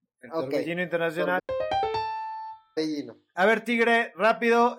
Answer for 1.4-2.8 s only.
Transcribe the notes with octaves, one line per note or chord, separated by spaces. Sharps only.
C5
D#5
G5
A4
A5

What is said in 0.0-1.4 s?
el Torbellino Internacional.